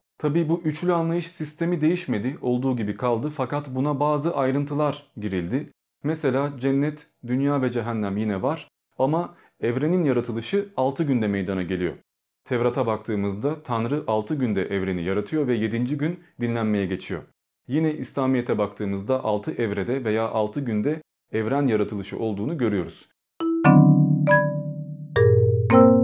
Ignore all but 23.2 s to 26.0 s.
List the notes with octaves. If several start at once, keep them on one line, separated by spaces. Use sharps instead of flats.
E4
D3 D#3 F#3 B3 C4 D4
D5 B5 G#6
G2 A#2 G#4 A#4
A#3 C4 A#4 C5 G5 E6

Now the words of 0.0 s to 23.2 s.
Tabi bu üçlü anlayış sistemi değişmedi, olduğu gibi kaldı fakat buna bazı ayrıntılar girildi. Mesela cennet, dünya ve cehennem yine var ama evrenin yaratılışı 6 günde meydana geliyor. Tevrat'a baktığımızda Tanrı 6 günde evreni yaratıyor ve 7. gün dinlenmeye geçiyor. Yine İslamiyet'e baktığımızda 6 evrede veya 6 günde evren yaratılışı olduğunu görüyoruz.